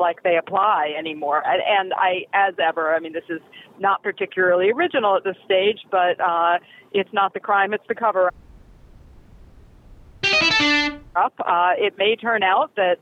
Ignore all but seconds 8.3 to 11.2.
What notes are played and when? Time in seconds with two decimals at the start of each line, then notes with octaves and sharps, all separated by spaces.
10.24 G4
10.33 D#5
10.42 E4
10.51 A4
10.60 D4